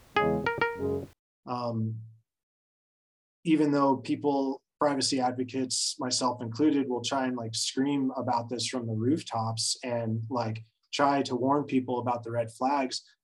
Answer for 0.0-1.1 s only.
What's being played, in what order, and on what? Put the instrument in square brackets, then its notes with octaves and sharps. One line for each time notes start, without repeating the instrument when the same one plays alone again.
[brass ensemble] E2 C#3 G#3 [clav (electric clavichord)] G#4
[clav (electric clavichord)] A#4
A#4
[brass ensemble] F#2 C#3 G#3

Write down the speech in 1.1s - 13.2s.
um, even though people privacy advocates myself included will try and like scream about this from the rooftops and like try to warn people about the red flags.